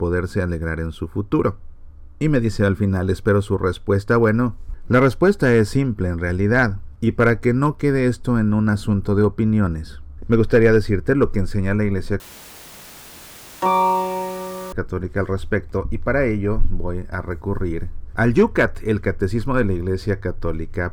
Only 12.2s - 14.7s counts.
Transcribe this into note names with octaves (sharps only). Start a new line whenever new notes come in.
F#3 D6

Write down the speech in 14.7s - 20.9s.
Católica al respecto y para ello voy a recurrir al Yucat, el Catecismo de la Iglesia Católica